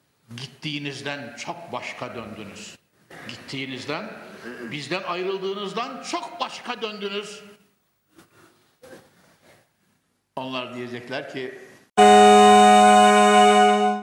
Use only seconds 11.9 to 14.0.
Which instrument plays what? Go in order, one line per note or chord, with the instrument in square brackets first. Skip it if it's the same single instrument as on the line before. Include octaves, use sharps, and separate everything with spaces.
[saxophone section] G#3 F#5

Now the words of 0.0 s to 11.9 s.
Gittiğinizden çok başka döndünüz. Gittiğinizden, bizden ayrıldığınızdan çok başka döndünüz. Onlar diyecekler ki